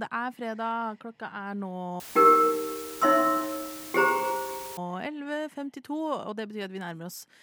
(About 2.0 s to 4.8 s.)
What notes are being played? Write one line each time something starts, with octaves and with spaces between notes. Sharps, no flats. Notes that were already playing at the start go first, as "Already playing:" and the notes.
D#4 G4 A#4
D#4 C#5 E5 C6 E6
G4 G#4 C5 A#5